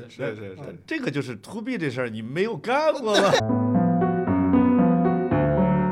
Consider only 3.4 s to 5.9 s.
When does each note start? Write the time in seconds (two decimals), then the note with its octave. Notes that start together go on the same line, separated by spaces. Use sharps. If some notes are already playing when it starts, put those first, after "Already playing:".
Already playing: A2
3.49 B3
3.74 F3
4.01 F#4
4.27 F#2
4.53 B3
4.78 F3
5.05 F#4
5.31 D2
5.57 F#3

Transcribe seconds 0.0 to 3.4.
是是是，这个就是 to B 这事儿，你没有干过吗？